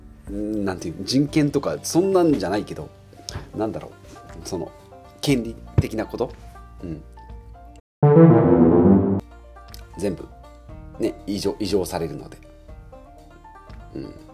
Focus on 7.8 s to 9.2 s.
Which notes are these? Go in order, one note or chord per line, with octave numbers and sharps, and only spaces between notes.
D3
E3
A#2
F2
E2
F2
G2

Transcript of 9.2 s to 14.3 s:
全部ね異常異常されるので、うん、